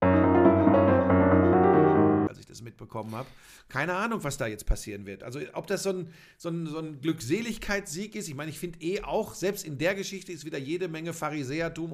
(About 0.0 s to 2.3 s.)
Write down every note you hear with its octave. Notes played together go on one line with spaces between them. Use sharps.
F#2 C#4
D#4
F#2 D#4
F4
G2 E4
D#4
G2
C#4
F#2 C4
C#4
F#2 C#4
D4
F#2 D#4
F4
F#2 F#4
G4
D#3 F#4
G4
G#2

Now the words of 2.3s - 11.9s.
als ich das mitbekommen habe. Keine Ahnung, was da jetzt passieren wird. Also ob das so ein, so ein, so ein Glückseligkeitssieg ist. Ich meine, ich finde eh auch, selbst in der Geschichte ist wieder jede Menge Pharisäertum